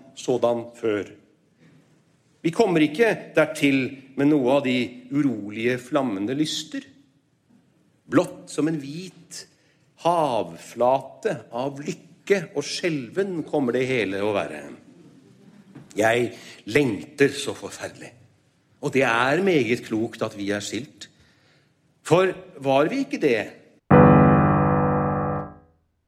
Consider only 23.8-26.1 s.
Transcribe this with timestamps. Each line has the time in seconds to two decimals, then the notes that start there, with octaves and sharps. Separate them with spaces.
23.91 G1 E2 B4